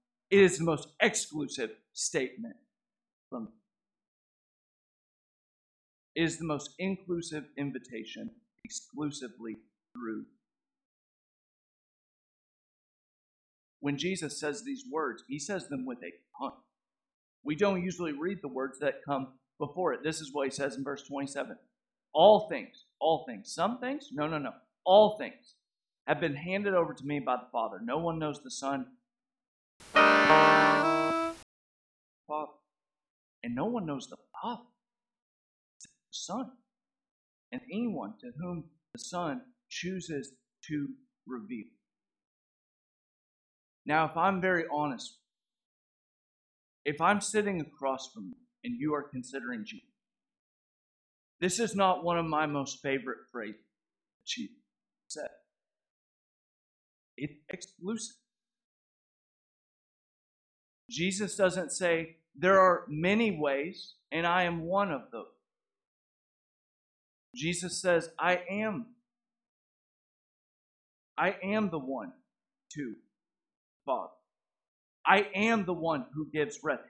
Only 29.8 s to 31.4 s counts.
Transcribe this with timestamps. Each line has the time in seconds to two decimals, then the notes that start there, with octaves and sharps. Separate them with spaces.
29.96 G3 A3 D4 A#4 D#5
30.30 D#3
30.83 E4